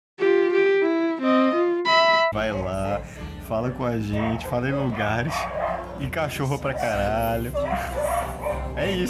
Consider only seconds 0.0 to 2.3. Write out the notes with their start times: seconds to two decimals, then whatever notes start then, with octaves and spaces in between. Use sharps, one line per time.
0.19 F4 G4
0.53 G4
0.82 E4
1.21 C4 D#5
1.55 F4
1.85 E5 B5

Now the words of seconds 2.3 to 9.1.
Vai lá, fala com a gente, fala em lugares. E cachorro pra caralho. É isso.